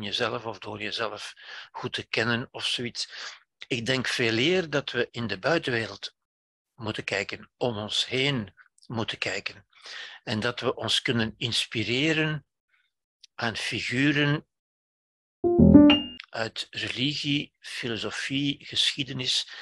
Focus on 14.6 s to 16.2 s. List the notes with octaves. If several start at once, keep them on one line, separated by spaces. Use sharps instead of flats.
F4
E1
D4
F7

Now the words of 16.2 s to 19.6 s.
uit religie, filosofie, geschiedenis,